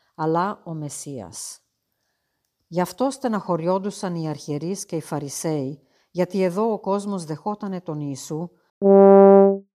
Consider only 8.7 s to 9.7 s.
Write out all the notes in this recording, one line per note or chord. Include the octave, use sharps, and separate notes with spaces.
G3